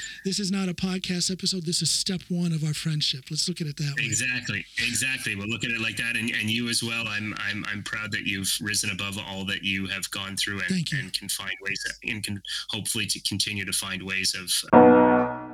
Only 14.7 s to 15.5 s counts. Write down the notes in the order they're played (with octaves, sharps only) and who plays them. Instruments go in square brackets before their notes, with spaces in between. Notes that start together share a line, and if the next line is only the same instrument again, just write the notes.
[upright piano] B1 B2 B3